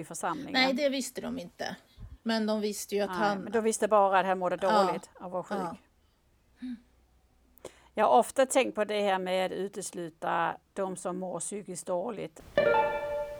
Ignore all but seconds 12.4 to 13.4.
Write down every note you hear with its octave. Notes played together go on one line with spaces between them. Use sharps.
D5
A#4
A5
D5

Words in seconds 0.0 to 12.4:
församlingen? Nej, det visste de inte. Men de visste ju att Nej, han... Men de visste bara att han mådde dåligt ja. och var sjuk. Ja. Jag har ofta tänkt på det här med att utesluta de som mår psykiskt dåligt,